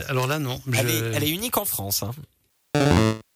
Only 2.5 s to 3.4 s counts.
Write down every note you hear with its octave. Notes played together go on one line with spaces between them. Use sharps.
D3
C#3
D3
F2
A2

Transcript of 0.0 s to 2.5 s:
alors là, non. Elle, est, elle est unique en France. Hein.